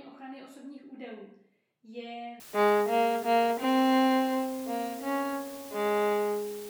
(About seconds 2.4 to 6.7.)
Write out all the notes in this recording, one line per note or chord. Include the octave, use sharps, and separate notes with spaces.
G#3
A#3
A#3
C4
A#3
C#4
G#3